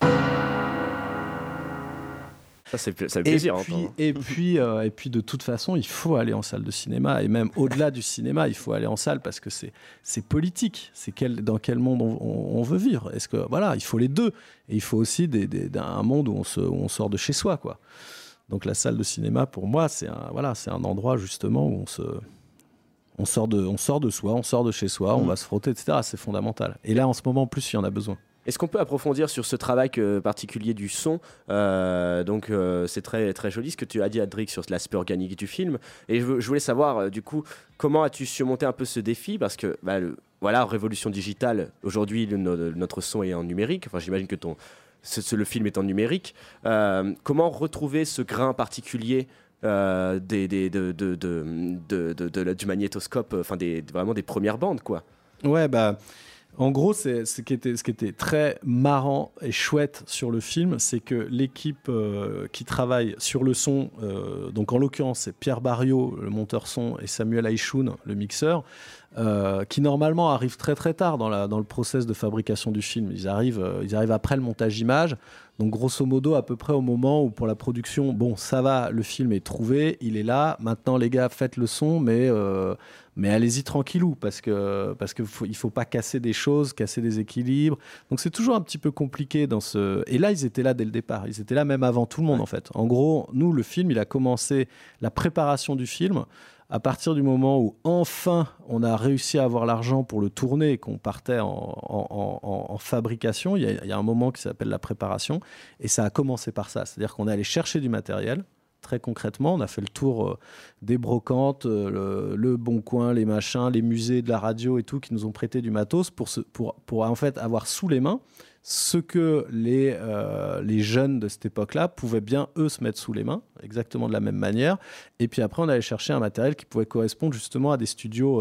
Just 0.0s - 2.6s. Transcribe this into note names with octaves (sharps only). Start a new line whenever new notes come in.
E2 G#2 C#3 E3 C4 B4